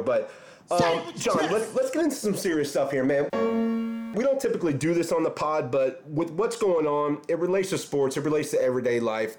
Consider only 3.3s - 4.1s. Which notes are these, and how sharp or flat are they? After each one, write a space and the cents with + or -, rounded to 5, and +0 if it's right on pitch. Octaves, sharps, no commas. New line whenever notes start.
A#3 -40 C#5 +0